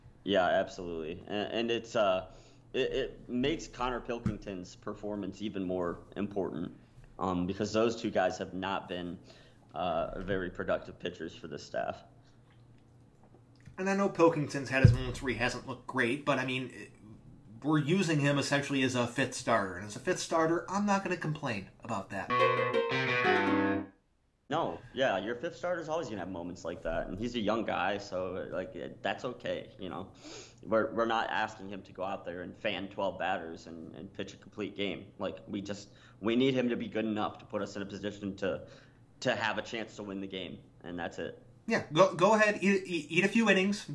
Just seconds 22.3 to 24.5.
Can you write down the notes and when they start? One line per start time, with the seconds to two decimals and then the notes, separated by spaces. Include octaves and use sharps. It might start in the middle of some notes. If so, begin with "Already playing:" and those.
Already playing: B2
22.40 A#4 C5
22.57 A#4 C5
22.74 A#4 C5
22.91 C3
23.08 B2
23.24 G2 F#4 G#4
23.36 F4 G4
23.47 C#4 D#4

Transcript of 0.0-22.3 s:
Yeah, absolutely, and, and it's uh, it, it, makes Connor Pilkington's performance even more important um, because those two guys have not been uh, very productive pitchers for the staff. And I know Pilkington's had his moments where he hasn't looked great, but I mean, we're using him essentially as a fifth starter. And as a fifth starter, I'm not going to complain about that.